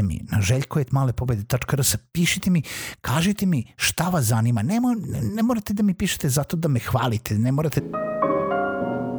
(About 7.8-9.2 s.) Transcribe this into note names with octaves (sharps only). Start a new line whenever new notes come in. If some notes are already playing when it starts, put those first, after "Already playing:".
Already playing: E2 C#3 E3 A3
D#5 D#6
F2 C3 D#3 G3 C#5 C#6
F5 F6
E1 E2 B2 F#3